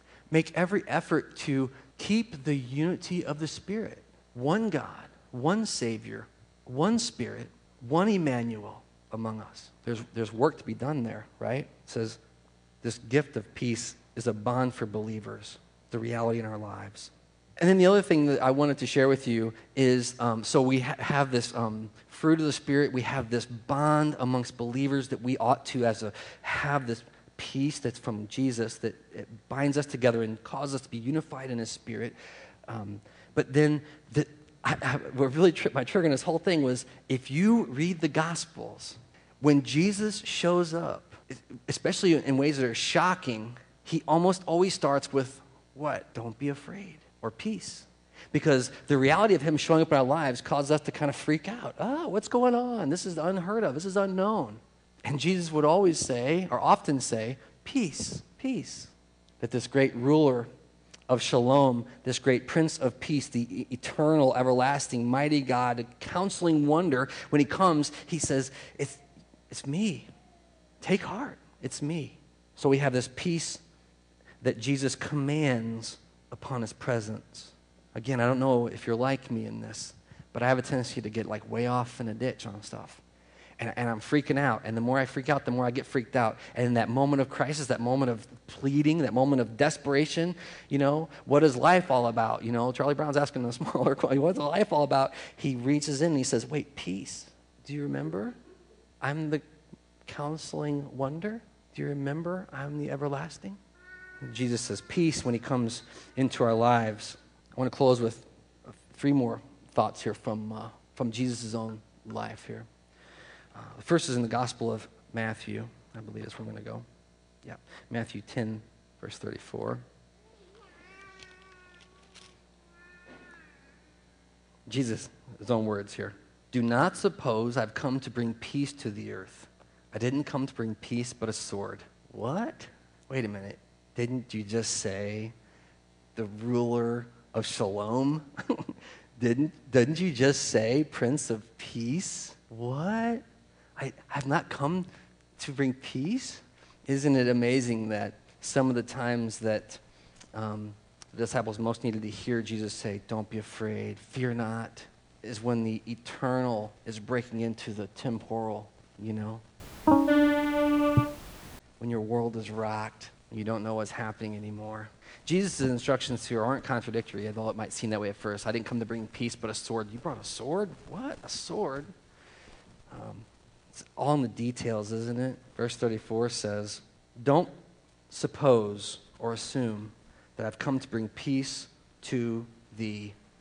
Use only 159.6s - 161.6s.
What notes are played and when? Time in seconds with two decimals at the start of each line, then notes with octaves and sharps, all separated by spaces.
159.87 C#4 D#4
160.07 D4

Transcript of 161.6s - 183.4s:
when your world is rocked and you don't know what's happening anymore. Jesus' instructions here aren't contradictory, although it might seem that way at first. I didn't come to bring peace, but a sword. You brought a sword? What? A sword? Um, it's all in the details, isn't it? Verse 34 says, Don't suppose or assume that I've come to bring peace to the